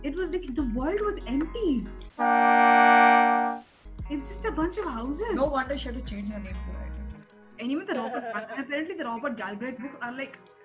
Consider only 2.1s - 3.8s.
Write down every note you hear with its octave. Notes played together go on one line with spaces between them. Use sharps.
A#3 D4 F#5 G5